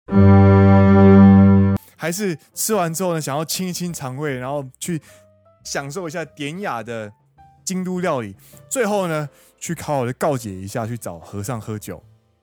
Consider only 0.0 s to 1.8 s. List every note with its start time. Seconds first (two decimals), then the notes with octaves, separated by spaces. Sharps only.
0.12 G2 G3
0.91 G2